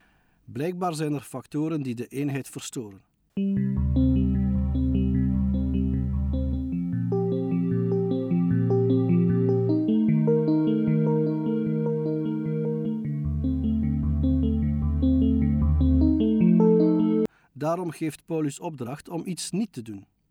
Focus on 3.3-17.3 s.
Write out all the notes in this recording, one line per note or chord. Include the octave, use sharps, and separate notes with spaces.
G3
C3
D2
C4
G3
C3
D2
C4
G3
C3
D2
C4
G3
C3
D2
C4
C4
F3
A#2
G4
C4
F3
A#2
G4
C4
F3
A#2
G4
C4
F3
A#2
G4
D#4
A3
D#3
A#4
D#4
A3
D#3
A#4
D#4
A3
D#3
A#4
D#4
A3
D#3
A#4
A3
D3
D#2
C4
A3
D3
D#2
C4
A3
D3
D#2
C4
A3
D3
D#2
C4
D#4
A3
F3
A4
D#4
A3